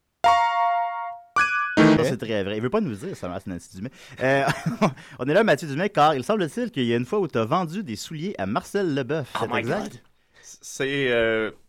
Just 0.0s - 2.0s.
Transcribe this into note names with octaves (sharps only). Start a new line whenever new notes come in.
F5 A#5 C#6
D6 F#6 G#6 D#7
D#3 E3 A3 D#4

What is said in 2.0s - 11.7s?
Ça, c'est très vrai. Il veut pas nous le dire, ça Nancy Dumais. Euh, on est là, Mathieu Dumais, car il semble-t-il qu'il y a une fois où tu as vendu des souliers à Marcel Leboeuf. Oh c'est my exact? God. C'est. euh,